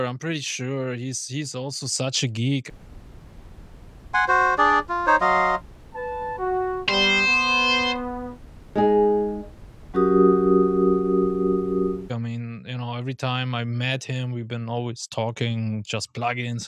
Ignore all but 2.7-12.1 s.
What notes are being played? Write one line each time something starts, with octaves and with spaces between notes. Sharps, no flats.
F#5 G#5 C6
F#4 C5
D4 G#4 D5
F4
D#4 C5 C#5
F#3 D#5 F5 C6
B4 A5
F#4
G3 B3 C5
B3
G#3 D#4 G#4
F#3 C#4 F#4 G4 A#4 D#6